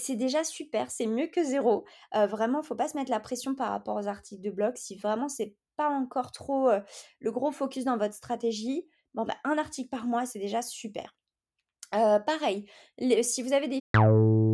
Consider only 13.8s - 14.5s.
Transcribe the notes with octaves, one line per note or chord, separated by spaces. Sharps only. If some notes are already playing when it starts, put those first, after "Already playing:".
A2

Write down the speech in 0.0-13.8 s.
c'est déjà super, c'est mieux que zéro. Euh, vraiment, faut pas se mettre la pression par rapport aux articles de blog. Si vraiment c'est pas encore trop euh, le gros focus dans votre stratégie, bon bah, un article par mois, c'est déjà super. Euh, pareil, si vous avez des